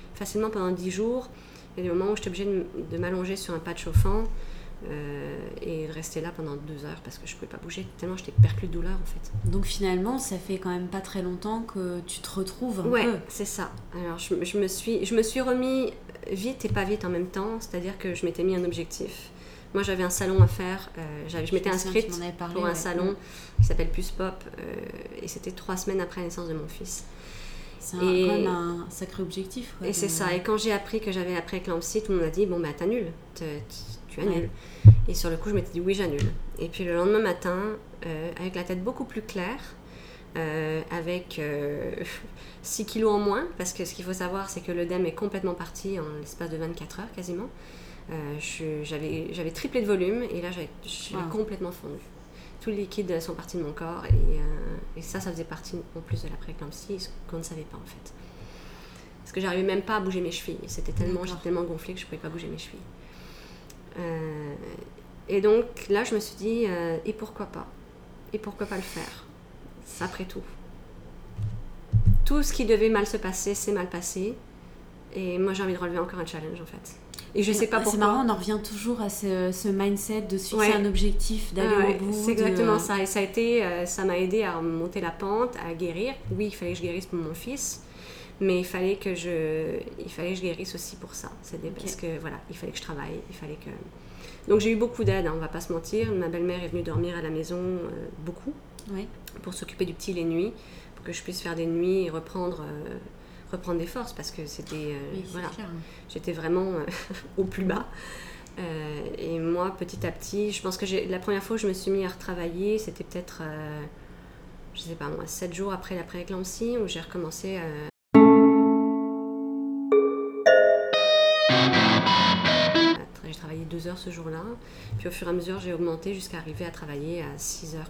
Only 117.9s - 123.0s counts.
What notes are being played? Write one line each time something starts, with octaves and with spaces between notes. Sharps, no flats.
A3 C#4
G#4
C5 D#5 E5
D#5
C3 F#4
F2 A2
F#2 B5
E2 D#5
E4